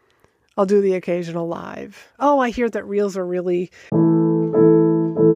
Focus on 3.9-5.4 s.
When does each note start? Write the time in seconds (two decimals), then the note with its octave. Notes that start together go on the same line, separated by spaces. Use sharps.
3.92 E3 A3 E4 A4
4.53 E3 A3 E4 A4
5.15 E3 A3 E4 A4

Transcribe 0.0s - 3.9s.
I'll do the occasional live. Oh, I hear that reels are really